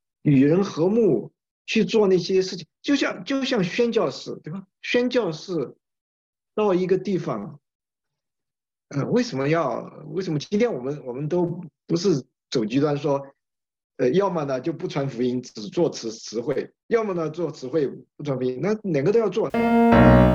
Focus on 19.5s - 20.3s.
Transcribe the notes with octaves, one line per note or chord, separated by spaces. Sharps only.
A#3
B1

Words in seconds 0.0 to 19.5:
与人和睦，去做那些事情，就像就像宣教士，对吧？宣教士。到一个地方，呃，为什么要？为什么今天我们我们都不是走极端说，呃，要么呢就不传福音，只做词词汇；要么呢做词汇不传福音。那两个都要做。